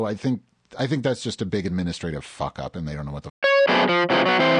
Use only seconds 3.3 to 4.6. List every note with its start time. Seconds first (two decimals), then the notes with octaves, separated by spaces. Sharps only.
3.44 C#5
3.69 F#3 A3 B3 C4 D4 G#4
3.89 F3
4.10 C3 E3 F3 G#3
4.26 F#3 B3
4.39 E3 C4 C5